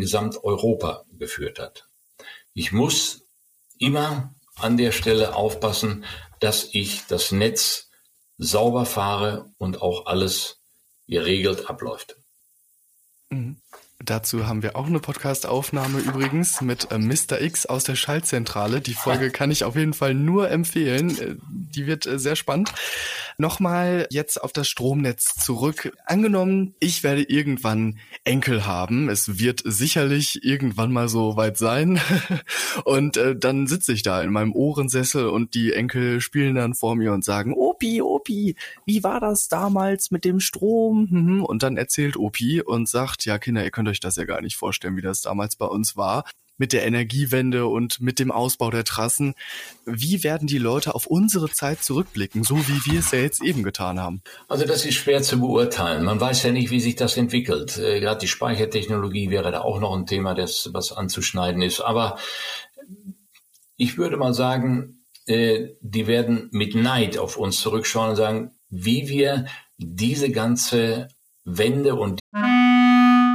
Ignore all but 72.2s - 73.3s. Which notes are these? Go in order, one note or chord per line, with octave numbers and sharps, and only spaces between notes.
G#3
B3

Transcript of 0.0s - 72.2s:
Gesamteuropa geführt hat. Ich muss immer an der Stelle aufpassen, dass ich das Netz sauber fahre und auch alles geregelt abläuft. Mhm. Dazu haben wir auch eine Podcast-Aufnahme übrigens mit äh, Mr. X aus der Schaltzentrale. Die Folge kann ich auf jeden Fall nur empfehlen. Äh, die wird äh, sehr spannend. Nochmal jetzt auf das Stromnetz zurück. Angenommen, ich werde irgendwann Enkel haben. Es wird sicherlich irgendwann mal so weit sein. und äh, dann sitze ich da in meinem Ohrensessel und die Enkel spielen dann vor mir und sagen, Opi, Opi, wie war das damals mit dem Strom? Mhm. Und dann erzählt Opi und sagt, ja Kinder, ihr könnt könnt euch das ja gar nicht vorstellen, wie das damals bei uns war mit der Energiewende und mit dem Ausbau der Trassen. Wie werden die Leute auf unsere Zeit zurückblicken, so wie wir es ja jetzt eben getan haben? Also das ist schwer zu beurteilen. Man weiß ja nicht, wie sich das entwickelt. Äh, Gerade die Speichertechnologie wäre da auch noch ein Thema, das was anzuschneiden ist. Aber ich würde mal sagen, äh, die werden mit Neid auf uns zurückschauen und sagen, wie wir diese ganze Wende und